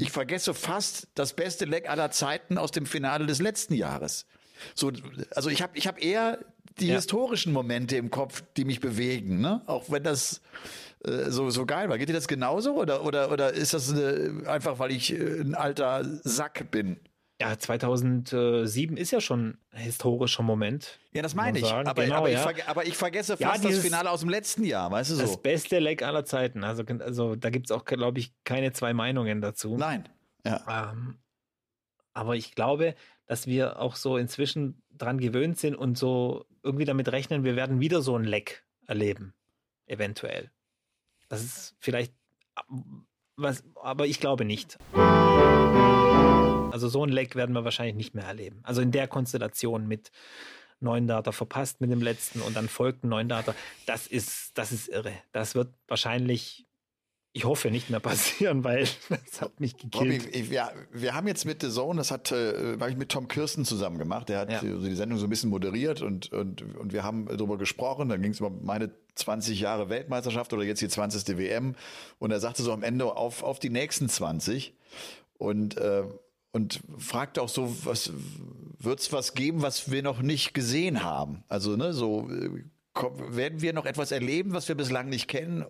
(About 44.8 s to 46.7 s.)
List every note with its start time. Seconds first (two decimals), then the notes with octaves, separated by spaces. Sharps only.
44.96 F#2 E3 A3 G4 B4
45.34 D2 D3 A3
45.73 B2 G3 G4 B4
46.11 D2 C#3 E3